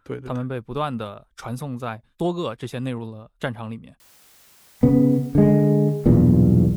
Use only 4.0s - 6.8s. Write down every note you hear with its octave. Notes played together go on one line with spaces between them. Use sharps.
C#3 B3
D3 G#3
B1 E2 G2 A#2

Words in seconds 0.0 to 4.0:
对对他们被不断的传送在多个这些内陆的战场里面。